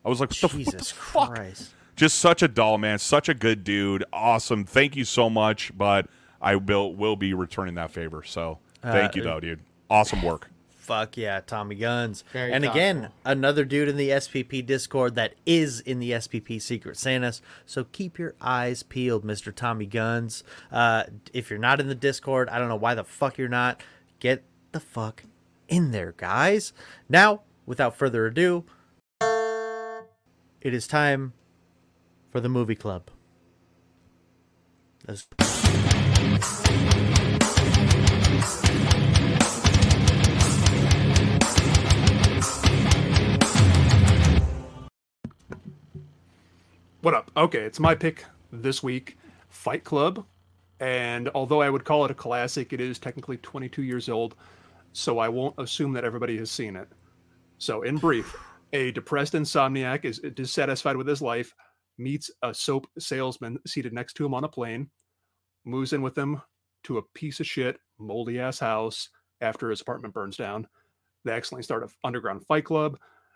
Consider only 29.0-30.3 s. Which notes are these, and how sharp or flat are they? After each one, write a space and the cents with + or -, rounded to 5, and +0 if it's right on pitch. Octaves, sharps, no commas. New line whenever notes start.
A3 +20 F5 +0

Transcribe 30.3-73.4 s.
it is time for the movie club. Let's- What up? Okay, it's my pick this week. Fight Club And although I would call it a classic, it is technically 22 years old, so I won't assume that everybody has seen it. So, in brief, a depressed insomniac is dissatisfied with his life, meets a soap salesman seated next to him on a plane, moves in with him to a piece of shit, moldy ass house after his apartment burns down. They accidentally start an underground fight club,